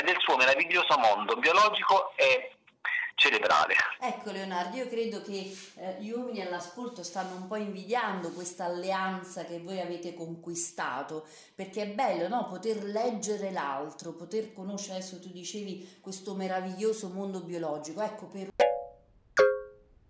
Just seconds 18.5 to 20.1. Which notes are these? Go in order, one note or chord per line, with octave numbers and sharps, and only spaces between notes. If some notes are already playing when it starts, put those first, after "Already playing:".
B4 C#5 D5 F5 G#5
G#4 C5 C#6 F6 G6